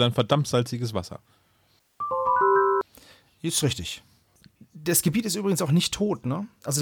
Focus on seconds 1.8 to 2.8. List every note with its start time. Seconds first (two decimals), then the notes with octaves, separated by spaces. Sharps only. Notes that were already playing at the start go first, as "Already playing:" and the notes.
2.00 D6
2.11 C5 A5 C6
2.26 B5 D6
2.36 F#6
2.41 G4 C6 E6
2.55 E6 G6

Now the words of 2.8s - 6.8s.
Ist richtig das Gebiet ist übrigens auch nicht tot, ne? Also